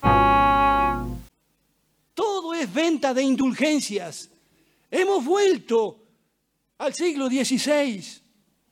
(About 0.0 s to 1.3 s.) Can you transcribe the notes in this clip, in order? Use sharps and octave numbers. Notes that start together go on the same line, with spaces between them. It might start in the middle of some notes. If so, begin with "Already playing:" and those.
G#1 B2 F3 C#4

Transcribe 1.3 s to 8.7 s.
Todo es venta de indulgencias. Hemos vuelto al siglo XVI.